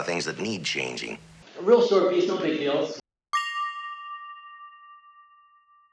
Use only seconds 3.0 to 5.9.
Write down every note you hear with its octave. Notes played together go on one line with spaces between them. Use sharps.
D6 A#6 F7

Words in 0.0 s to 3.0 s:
of things that need changing. A real short piece, no big deal. It's